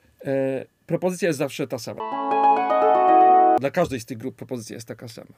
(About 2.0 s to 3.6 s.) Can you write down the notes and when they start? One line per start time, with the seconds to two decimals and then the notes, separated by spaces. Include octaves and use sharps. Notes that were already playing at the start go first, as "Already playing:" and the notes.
Already playing: A3 A5 B5
2.12 C#4
2.31 A3 G#5
2.43 G#5
2.50 A3
2.56 F#5
2.69 A3 D#5
2.82 A4
2.89 A3
2.95 F#4
3.07 E4 D#5
3.20 F#5
3.27 B3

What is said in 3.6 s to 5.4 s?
Dla każdej z tych grup propozycja jest taka sama.